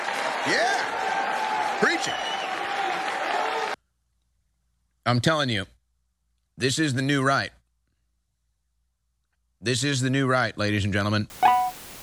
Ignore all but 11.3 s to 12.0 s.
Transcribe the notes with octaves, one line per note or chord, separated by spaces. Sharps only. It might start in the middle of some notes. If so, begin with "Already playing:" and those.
F#5 G#5 B5